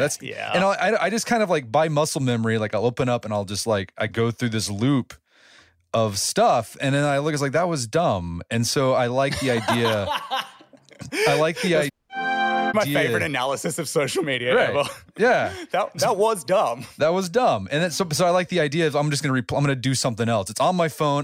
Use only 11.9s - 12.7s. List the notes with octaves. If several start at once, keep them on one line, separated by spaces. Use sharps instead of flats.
F3 A3 C4 G5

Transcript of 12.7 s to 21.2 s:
That's idea. my favorite analysis of social media Right. ever. Yeah, That that was dumb. that was dumb. And then, so, so I like the idea of I'm just going to, repl- I'm to do something else. It's on my phone.